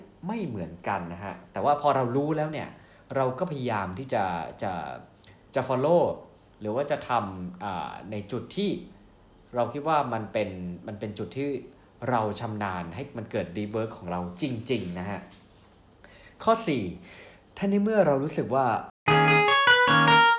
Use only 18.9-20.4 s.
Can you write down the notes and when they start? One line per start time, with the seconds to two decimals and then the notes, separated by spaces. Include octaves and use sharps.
19.08 D#3 A#3 C#4 G#4
19.28 G#4
19.48 C#5
19.67 B4
19.87 D#3 A#3 C#4 C#5
20.08 A#4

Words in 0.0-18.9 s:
ไม่เหมือนกันนะฮะ แต่ว่าพอเรารู้แล้วเนี่ยเราก็พยายามที่จะจะ จะ follow หรือว่าจะทำในจุดที่เราคิดว่ามันเป็นมันเป็นจุดที่ เราชำนาญให้มันเกิด deep work ของเราจริง ๆ นะฮะ ข้อ 4ท่านในเมื่อเรารู้สึกว่า